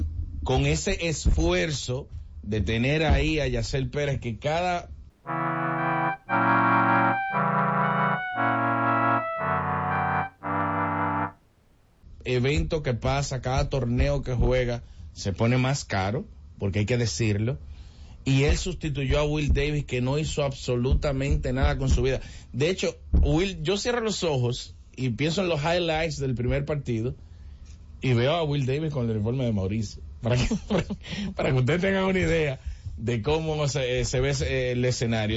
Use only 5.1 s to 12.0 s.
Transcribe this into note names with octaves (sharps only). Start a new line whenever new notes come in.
C#3 E3 B3 E4
G5
A#2 F#3 A#3 C#4 E4 G5
C#3 E3 G3
F#5
A#2 A#3 C#4 E4
E5
F#2 D3 F#3 B3
G5
G2 E3 A#3 D4